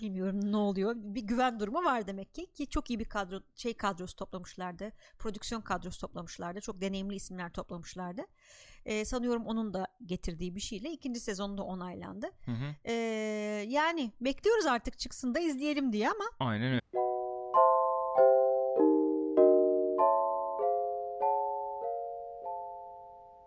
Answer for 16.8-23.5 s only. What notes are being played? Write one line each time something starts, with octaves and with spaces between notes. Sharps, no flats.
F#4 B4 D#5 F#5 B5
C5 E5 A5 C6
G4 C5 E5 G5
D#4 G4 A#4
D4 F#4 A#4 D#5
C#5 E5 A5 C6
G#4 C5 F5
G#4 C#5 F#5 A5
A#4 C#5 F5
G#4 C5 F5 A5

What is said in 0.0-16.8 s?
Bilmiyorum ne oluyor. Bir güven durumu var demek ki ki çok iyi bir kadro şey kadrosu toplamışlardı. Prodüksiyon kadrosu toplamışlardı. Çok deneyimli isimler toplamışlardı. Ee, sanıyorum onun da getirdiği bir şeyle ikinci sezonda onaylandı. Hı hı. Ee, yani bekliyoruz artık çıksın da izleyelim diye ama Aynen öyle.